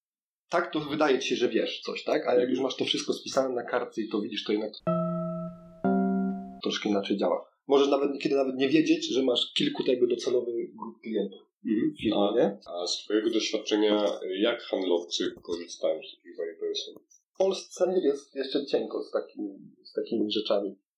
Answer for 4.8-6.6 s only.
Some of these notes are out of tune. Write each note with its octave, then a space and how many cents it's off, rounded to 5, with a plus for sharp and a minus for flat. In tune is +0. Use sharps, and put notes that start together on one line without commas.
F3 -25 E5 -40 E6 +0
G3 -30 C4 +0 F5 +0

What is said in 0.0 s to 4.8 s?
Tak to wydaje ci się, że wiesz coś, tak? A jak już masz to wszystko spisane na kartce i to widzisz, to jednak to